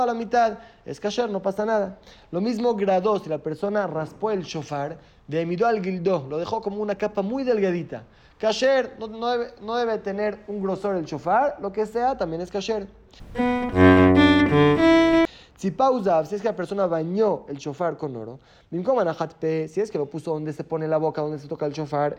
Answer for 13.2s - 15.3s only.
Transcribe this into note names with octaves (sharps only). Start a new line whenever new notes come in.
B3
F#2
D4
D3
E4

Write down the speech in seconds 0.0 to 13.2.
a la mitad, es kasher, no pasa nada. Lo mismo gradó, si la persona raspó el shofar, de emidó al gildó, lo dejó como una capa muy delgadita. Kasher no, no debe tener un grosor el shofar, lo que sea, también es kasher.